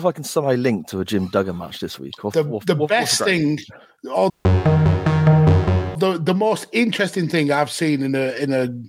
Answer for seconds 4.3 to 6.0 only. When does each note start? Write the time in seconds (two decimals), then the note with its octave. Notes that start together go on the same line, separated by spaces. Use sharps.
4.45 F#2
4.66 D#3
4.86 F#2
5.06 D#3
5.27 D#3
5.47 F#2
5.67 F#2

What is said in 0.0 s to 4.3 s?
I can somehow link to a Jim Duggan match this week. What- the, what- the what- best thing or